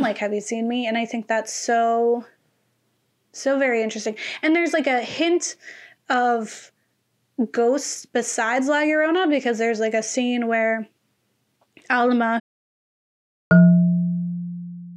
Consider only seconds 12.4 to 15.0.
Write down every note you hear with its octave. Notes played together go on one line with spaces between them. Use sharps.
F3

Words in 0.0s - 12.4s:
like have you seen me and i think that's so so very interesting and there's like a hint of ghosts besides La Llorona because there's like a scene where Alma,